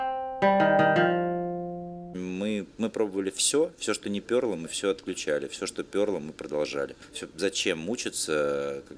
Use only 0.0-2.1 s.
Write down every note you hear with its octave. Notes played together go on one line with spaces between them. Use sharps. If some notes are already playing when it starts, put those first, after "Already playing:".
Already playing: C4
G3
D#3
D#3
F3